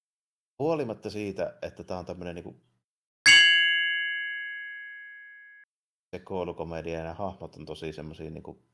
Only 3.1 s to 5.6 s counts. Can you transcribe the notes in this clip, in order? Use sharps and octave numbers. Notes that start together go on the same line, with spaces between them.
G#6 C7 C#7 F7 F#7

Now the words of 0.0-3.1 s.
huolimatta siitä, että tämä on tämmöinen niin